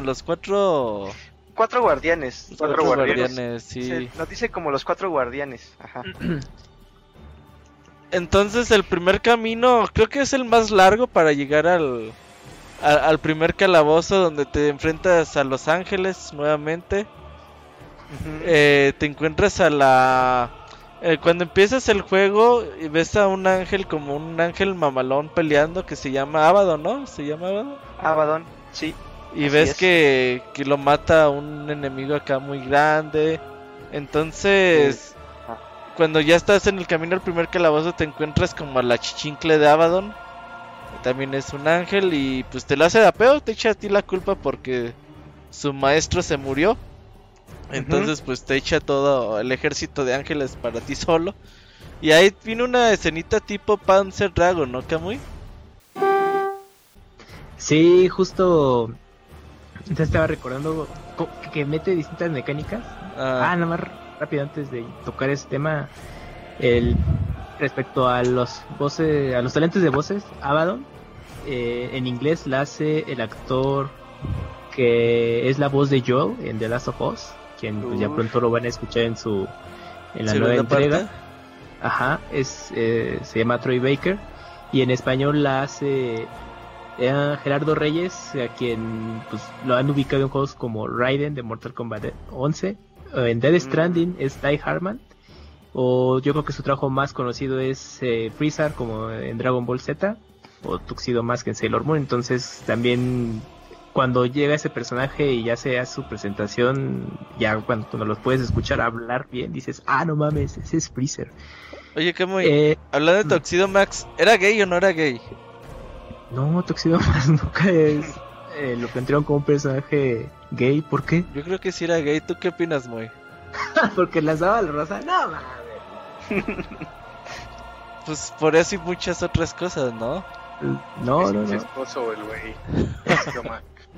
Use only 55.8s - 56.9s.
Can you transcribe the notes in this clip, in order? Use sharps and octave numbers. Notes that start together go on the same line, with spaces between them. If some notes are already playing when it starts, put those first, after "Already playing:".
G4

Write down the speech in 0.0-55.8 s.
Los cuatro... Cuatro guardianes. cuatro, guardianes, sí. nos dice como los cuatro guardianes. Ajá. Entonces el primer camino creo que es el más largo para llegar al, al, primer calabozo donde te enfrentas a Los Ángeles nuevamente. Eh, te encuentras a la... Eh, cuando empiezas el juego y ves a un ángel como un ángel mamalón peleando que se llama Abaddon, ¿no? ¿Se llama Abaddon? Abaddon, sí. Y ves que, que, lo mata un enemigo acá muy grande. Entonces, cuando ya estás en el camino al primer calabozo te encuentras como a la chichincle de Abaddon también es un ángel y pues te lo hace de apeo, te echa a ti la culpa porque su maestro se murió. Entonces pues te echa todo el ejército de ángeles para ti solo. Y ahí viene una escenita tipo Panzer Dragon, ¿no, Kamui?